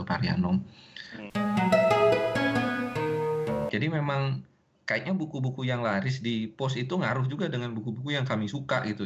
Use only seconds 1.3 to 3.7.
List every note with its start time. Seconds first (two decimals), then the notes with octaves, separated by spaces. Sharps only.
1.35 G#3
1.57 F#3
1.72 E5
1.90 G#4
2.12 B4
2.35 C#4
2.55 B3
2.95 D#3
3.47 D2